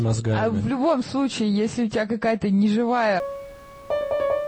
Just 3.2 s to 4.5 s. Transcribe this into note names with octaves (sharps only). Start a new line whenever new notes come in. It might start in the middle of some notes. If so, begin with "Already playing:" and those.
Already playing: C#5
D5
C#5
D5
C#5
D5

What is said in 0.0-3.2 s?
мозгами. А в любом случае, если у тебя какая-то неживая